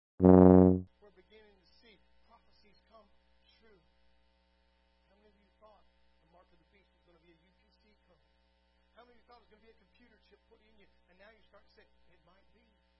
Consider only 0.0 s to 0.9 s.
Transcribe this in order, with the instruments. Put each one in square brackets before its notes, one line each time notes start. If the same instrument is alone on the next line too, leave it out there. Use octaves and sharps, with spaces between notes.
[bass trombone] F#2